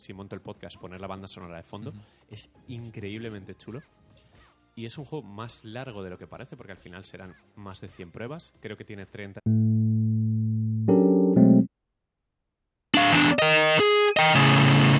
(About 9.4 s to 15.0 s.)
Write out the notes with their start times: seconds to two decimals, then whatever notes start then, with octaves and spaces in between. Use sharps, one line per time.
9.46 A2 A3
10.88 F#3 C#4 D4 G4 A4 A#4
11.36 B2 F#3 G#3 A3 C4
12.94 D4 F5
13.11 E2 D4
13.39 A#4 D#5
13.80 G#4
14.17 D#5 G5
14.35 A2 C#3